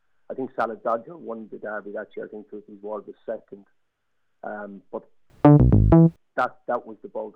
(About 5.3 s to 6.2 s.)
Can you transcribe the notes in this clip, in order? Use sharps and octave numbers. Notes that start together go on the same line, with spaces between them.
D3
B1
G#1
E3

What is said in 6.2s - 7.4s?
that that was the bug.